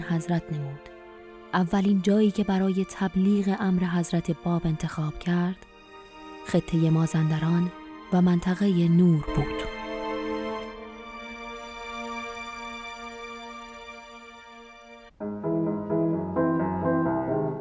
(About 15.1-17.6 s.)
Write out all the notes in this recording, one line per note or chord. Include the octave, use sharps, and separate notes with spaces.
G#2
E3 G#3
G#2
E3 G#3
F#2
E3 C4
F#2
E3 C4
C2
C3 D#3 G#3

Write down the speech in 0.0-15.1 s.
حضرت نمود. اولین جایی که برای تبلیغ امر حضرت باب انتخاب کرد خطه مازندران و منطقه نور بود.